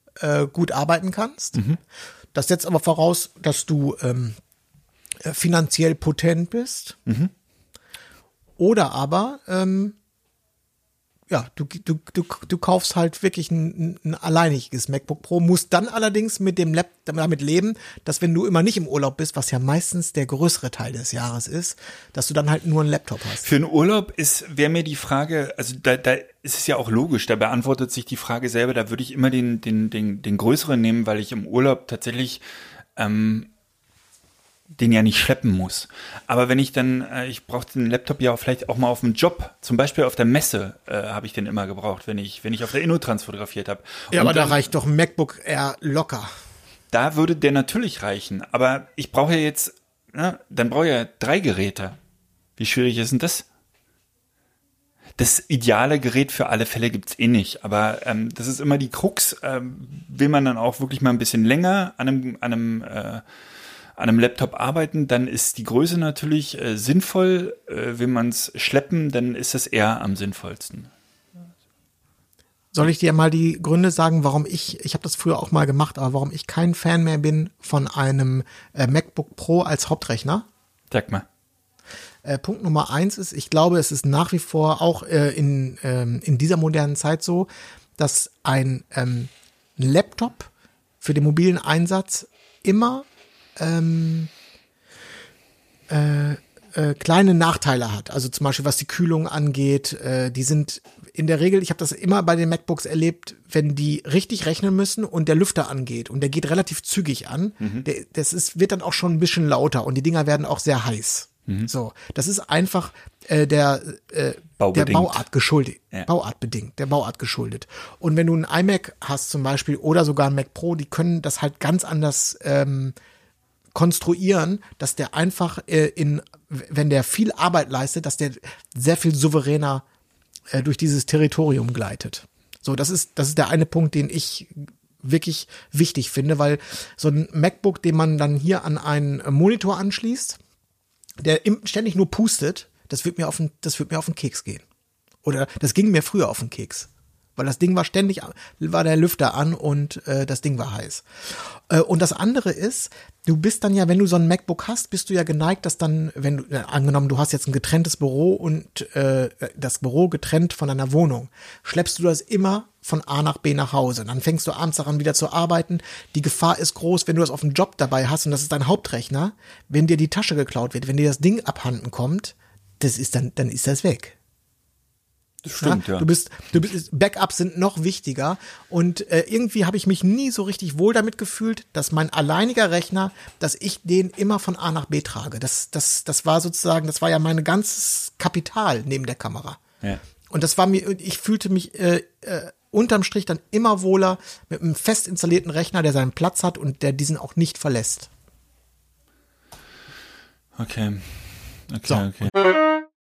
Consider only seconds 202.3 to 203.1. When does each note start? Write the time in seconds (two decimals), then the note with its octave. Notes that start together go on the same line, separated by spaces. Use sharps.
202.35 G3
202.43 F#3
202.51 D#4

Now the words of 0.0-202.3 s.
äh, gut arbeiten kannst. Das setzt aber voraus, dass du ähm, äh, finanziell potent bist. Oder aber, ähm, ja, du, du, du, du kaufst halt wirklich ein, ein alleiniges MacBook Pro, musst dann allerdings mit dem Lab damit leben, dass wenn du immer nicht im Urlaub bist, was ja meistens der größere Teil des Jahres ist, dass du dann halt nur einen Laptop hast. Für einen Urlaub ist, wäre mir die Frage, also da, da ist es ja auch logisch, da beantwortet sich die Frage selber, da würde ich immer den, den, den, den größeren nehmen, weil ich im Urlaub tatsächlich ähm, den ja nicht schleppen muss. Aber wenn ich dann, äh, ich brauche den Laptop ja auch vielleicht auch mal auf dem Job, zum Beispiel auf der Messe äh, habe ich den immer gebraucht, wenn ich, wenn ich auf der Innotrans fotografiert habe. Ja, Und aber da dann- reicht doch ein MacBook Air locker. da würde der natürlich reichen. Aber ich brauche ja jetzt, ne, dann brauche ich ja drei Geräte. Wie schwierig ist denn das? Das ideale Gerät für alle Fälle gibt's eh nicht, aber ähm, das ist immer die Krux. Ähm, will man dann auch wirklich mal ein bisschen länger an einem, an einem, äh, an einem Laptop arbeiten, dann ist die Größe natürlich äh, sinnvoll. Äh, will man's schleppen, dann ist das eher am sinnvollsten. Soll ich dir mal die Gründe sagen, warum ich, ich habe das früher auch mal gemacht, aber warum ich kein Fan mehr bin von einem äh, MacBook Pro als Hauptrechner? Sag mal. Äh, Punkt Nummer eins ist, ich glaube, es ist nach wie vor auch äh, in, ähm, in dieser modernen Zeit so, dass ein ähm, Laptop für den mobilen Einsatz immer ähm, äh, äh, kleine Nachteile hat. Also zum Beispiel was die Kühlung angeht, äh, die sind in der Regel, ich habe das immer bei den MacBooks erlebt, wenn die richtig rechnen müssen und der Lüfter angeht und der geht relativ zügig an, Mhm. der, das ist, wird dann auch schon ein bisschen lauter und die Dinger werden auch sehr heiß. Mhm. So, das ist einfach äh, der, äh, der. Bauart geschuldet. Ja. Bauart bedingt, der Bauart geschuldet. Und wenn du einen iMac hast zum Beispiel oder sogar einen Mac Pro, die können das halt ganz anders ähm, konstruieren, dass der einfach äh, in, wenn der viel Arbeit leistet, dass der sehr viel souveräner äh, durch dieses Territorium gleitet. So, das ist, das ist der eine Punkt, den ich wirklich wichtig finde, weil so ein MacBook, den man dann hier an einen Monitor anschließt, der ständig nur pustet, das wird mir auf den, das wird mir auf den Keks gehen. Oder das ging mir früher auf den Keks. Weil das Ding war ständig, war der Lüfter an und äh, das Ding war heiß. Äh, und das andere ist, du bist dann ja, wenn du so ein MacBook hast, bist du ja geneigt, dass dann, wenn du, äh, angenommen, du hast jetzt ein getrenntes Büro und äh, das Büro getrennt von deiner Wohnung, schleppst du das immer von A nach B nach Hause. Dann fängst du abends daran wieder zu arbeiten. Die Gefahr ist groß, wenn du das auf dem Job dabei hast und das ist dein Hauptrechner, wenn dir die Tasche geklaut wird, wenn dir das Ding abhanden kommt, das ist dann, dann ist das weg. Das stimmt, ja. Du bist, du bist, Backups sind noch wichtiger und äh, irgendwie habe ich mich nie so richtig wohl damit gefühlt, dass mein alleiniger Rechner, dass ich den immer von A nach B trage. Das, das, das war sozusagen, das war ja mein ganzes Kapital neben der Kamera. Ja. Und das war mir, ich fühlte mich äh, äh, unterm Strich dann immer wohler mit einem fest installierten Rechner, der seinen Platz hat und der diesen auch nicht verlässt. Okay. Okay, So, okay.